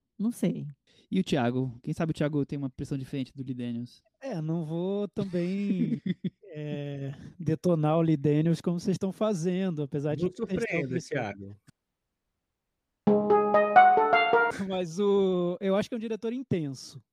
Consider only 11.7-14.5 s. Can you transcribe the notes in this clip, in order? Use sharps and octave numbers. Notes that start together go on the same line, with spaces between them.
G#3
G#4
D#5
F#5
A4
F5
A#4